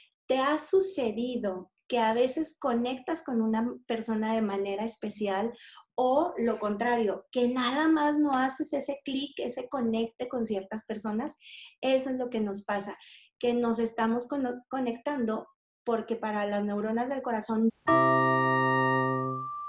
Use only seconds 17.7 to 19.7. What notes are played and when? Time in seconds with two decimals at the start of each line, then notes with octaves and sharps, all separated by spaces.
17.88 C3 E4 A#5 D6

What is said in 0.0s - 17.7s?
¿Te ha sucedido que a veces conectas con una persona de manera especial o lo contrario, que nada más no haces ese clic, ese conecte con ciertas personas, eso es lo que nos pasa, que nos estamos conectando porque para las neuronas del corazón